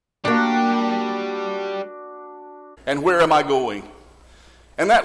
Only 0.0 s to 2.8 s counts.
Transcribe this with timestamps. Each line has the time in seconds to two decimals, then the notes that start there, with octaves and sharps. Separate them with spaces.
0.25 G3 A#3 D4 F#4 G4 G5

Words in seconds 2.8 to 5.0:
And where am I going? And that